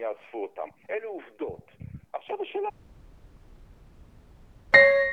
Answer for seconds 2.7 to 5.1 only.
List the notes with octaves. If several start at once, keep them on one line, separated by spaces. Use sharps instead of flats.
C#5 A#6 C7